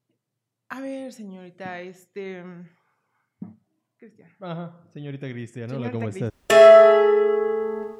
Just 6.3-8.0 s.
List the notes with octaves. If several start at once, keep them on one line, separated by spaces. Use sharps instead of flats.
A3 G#4 E5